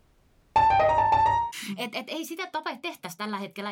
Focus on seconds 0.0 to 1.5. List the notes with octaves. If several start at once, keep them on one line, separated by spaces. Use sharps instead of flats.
A5
G5
D#5
A#5
A5
A5
A#5